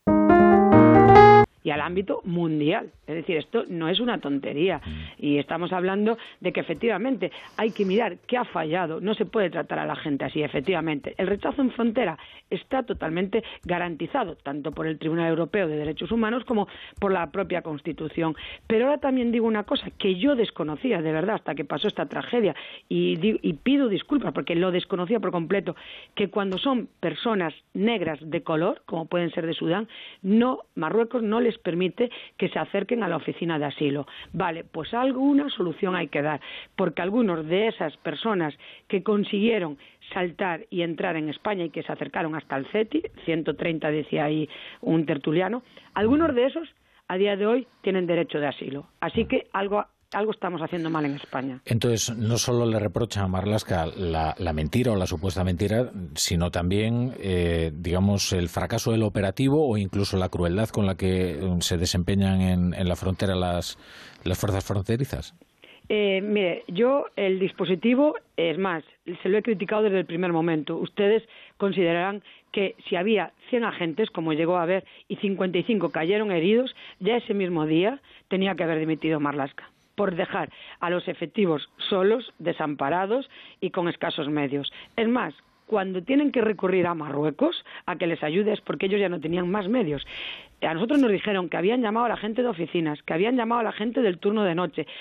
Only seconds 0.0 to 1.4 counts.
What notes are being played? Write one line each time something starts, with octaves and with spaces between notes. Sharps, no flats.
G#3 D#4
F4
G#3
G4
A#2 D#4
G4
A#2 G4
G#4